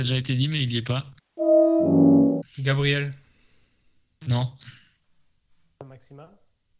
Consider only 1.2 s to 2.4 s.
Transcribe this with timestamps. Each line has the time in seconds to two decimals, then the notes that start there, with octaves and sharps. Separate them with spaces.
1.39 E4 D#5
1.81 G2 E3 F#3 A#3 C#4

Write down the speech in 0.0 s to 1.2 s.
a déjà été dit, mais il y est pas.